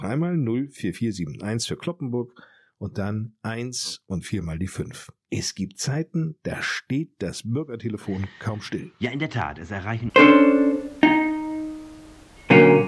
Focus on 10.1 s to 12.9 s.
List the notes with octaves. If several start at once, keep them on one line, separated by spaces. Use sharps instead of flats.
C#4 D4 A4 C5
D#4
A#2 D3 F#3 A#3 C#4